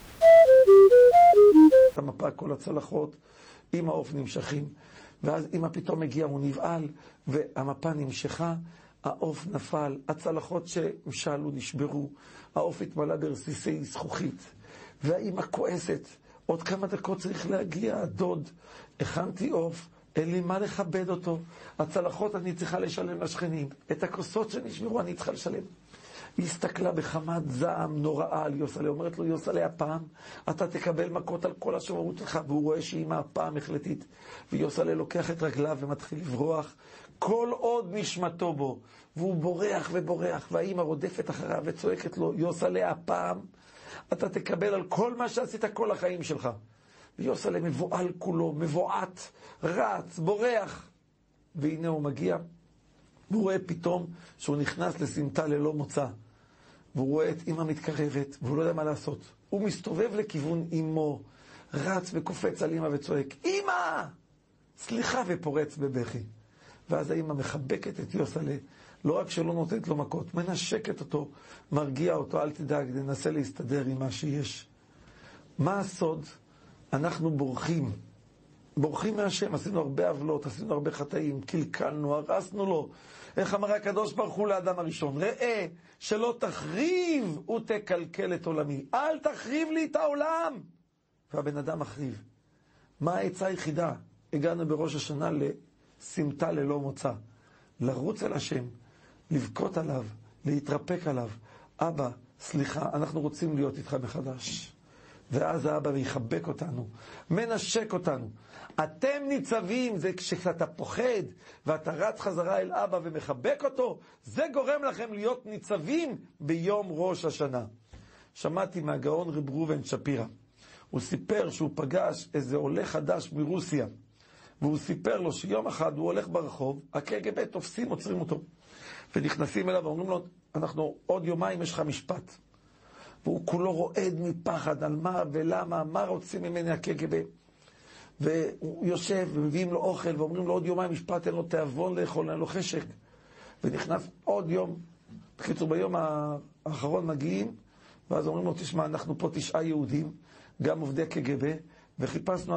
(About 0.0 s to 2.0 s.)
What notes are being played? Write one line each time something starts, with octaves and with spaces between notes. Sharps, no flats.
E5
C5
G4
B4
F5
G#4
D#4
C5